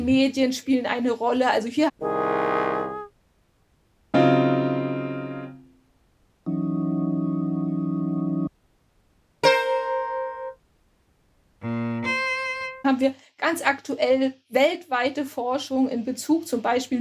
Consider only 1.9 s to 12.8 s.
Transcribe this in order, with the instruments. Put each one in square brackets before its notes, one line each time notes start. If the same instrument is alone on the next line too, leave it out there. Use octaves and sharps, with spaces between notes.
[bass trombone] C2 [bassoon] D#3 [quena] G#4
[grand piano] C#3 F#3 C4 D#4 F4
[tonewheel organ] E3 F#3 C#4 D#4
[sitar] A#4 C5
[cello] A#2
C5